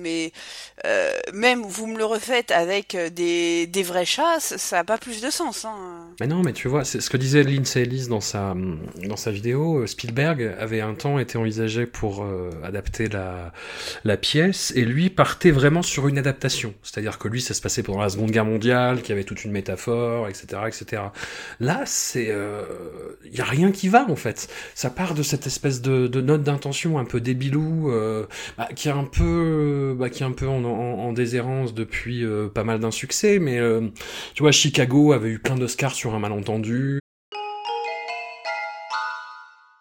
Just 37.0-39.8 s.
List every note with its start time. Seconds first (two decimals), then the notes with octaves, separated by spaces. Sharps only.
37.32 G#4 G#5
37.65 A#4 G#5 A#5
37.84 E5 C7 D#7
38.08 F5 B5 D#7 E7
38.45 E5 G#5 A#5 F6 B6 C7
38.90 A5 B5 C#6 D#6 F6 F#6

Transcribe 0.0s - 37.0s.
mais euh, même vous me le refaites avec euh, des des vrais chats, ça ça a pas plus de sens. Hein. Mais non, mais tu vois, c'est ce que disait Lindsay Ellis dans sa, dans sa vidéo. euh, Spielberg avait un temps été envisagé pour euh, adapter la, la pièce, et lui partait vraiment sur une adaptation. C'est-à-dire que lui, ça se passait pendant la Seconde Guerre mondiale, qu'il y avait toute une métaphore, etc., etc. Là, c'est, il y a rien qui va en fait. Ça part de cette espèce de, de note d'intention un peu débilou, euh, bah, qui est un peu, bah, qui est un peu en, en, en déshérence depuis euh, pas mal d'insuccès, mais euh, tu vois, Chicago avait eu plein d'Oscars sur un malentendu.